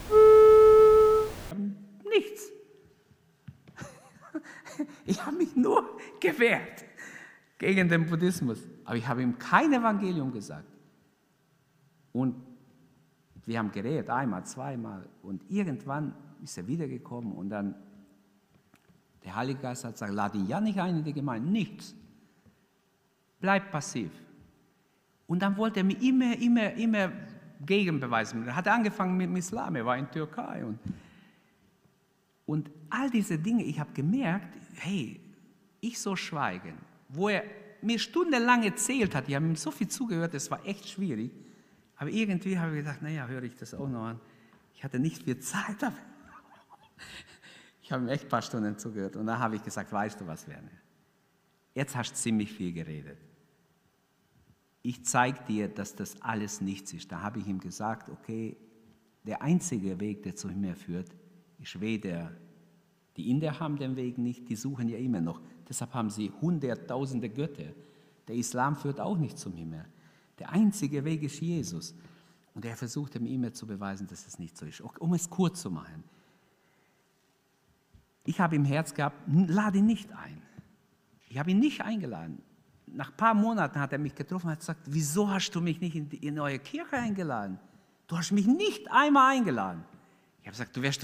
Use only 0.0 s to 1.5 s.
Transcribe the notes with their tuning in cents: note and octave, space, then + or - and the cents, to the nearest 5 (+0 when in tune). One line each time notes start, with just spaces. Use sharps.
A4 -25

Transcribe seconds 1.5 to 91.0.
habe nichts. Ich habe mich nur gewehrt gegen den Buddhismus, aber ich habe ihm kein Evangelium gesagt. Und wir haben geredet, einmal, zweimal, und irgendwann ist er wiedergekommen und dann der Heilige Geist hat gesagt, lade ihn ja nicht ein in die Gemeinde, nichts. Bleib passiv. Und dann wollte er mir immer, immer, immer Gegenbeweise. Er hat angefangen mit dem Islam, er war in Türkei. Und, und all diese Dinge, ich habe gemerkt, hey, ich soll schweigen. Wo er mir stundenlang erzählt hat, ich habe ihm so viel zugehört, es war echt schwierig. Aber irgendwie habe ich gedacht, naja, höre ich das auch noch an. Ich hatte nicht viel Zeit, aber ich habe ihm echt ein paar Stunden zugehört. Und dann habe ich gesagt, weißt du was, Werner? Jetzt hast du ziemlich viel geredet. Ich zeige dir, dass das alles nichts ist. Da habe ich ihm gesagt, okay, der einzige Weg, der zu Himmel führt, ist weder, die Inder haben den Weg nicht, die suchen ja immer noch. Deshalb haben sie hunderttausende Götter. Der Islam führt auch nicht zum Himmel. Der einzige Weg ist Jesus. Und er versuchte mir immer zu beweisen, dass es nicht so ist. Um es kurz zu machen. Ich habe im Herz gehabt, lade ihn nicht ein. Ich habe ihn nicht eingeladen. Nach ein paar Monaten hat er mich getroffen und hat gesagt, wieso hast du mich nicht in, die, in eure Kirche eingeladen? Du hast mich nicht einmal eingeladen. Ich habe gesagt, du wärst